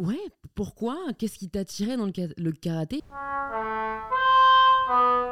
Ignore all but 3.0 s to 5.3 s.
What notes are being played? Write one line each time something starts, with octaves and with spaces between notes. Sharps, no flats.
C#4
A3
C5
B3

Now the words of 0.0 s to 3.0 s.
Ouais, pourquoi? Qu'est-ce qui t'a tiré dans le karaté?